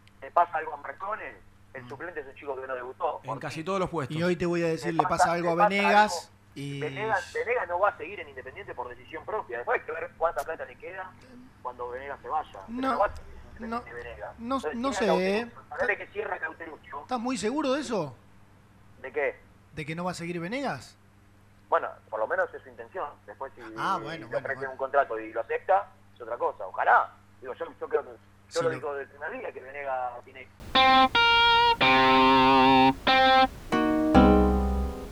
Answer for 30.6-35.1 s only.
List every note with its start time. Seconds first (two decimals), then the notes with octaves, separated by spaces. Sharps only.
30.76 C4
31.15 A#4
31.82 C3
33.08 C4
33.72 A#3 D#4 F#4
34.14 C2 G3 G#3 B3 C4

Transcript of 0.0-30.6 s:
Le pasa algo a Marcone, el suplente es un chico que no debutó. En casi todos los puestos. Y hoy te voy a decir, Le le pasa pasa- algo a pasa Venegas y... Venegas, Venegas no va a seguir en Independiente por decisión propia. Después hay que ver cuánta plata le queda cuando Venegas se vaya. Pero No, va a seguir en no, no- Entonces, no sé, ¿eh? Cauterucho. Ponele que cierra Cauterucho. ¿Estás muy seguro de eso? ¿De qué? ¿De que no va a seguir Venegas? Bueno, por lo menos es su intención. Después si Ah, bueno, le bueno, ofrecen bueno. un contrato y lo acepta, es otra cosa. Ojalá. Digo, yo, yo creo que... Yo Si lo digo del primer día que Venegas tiene...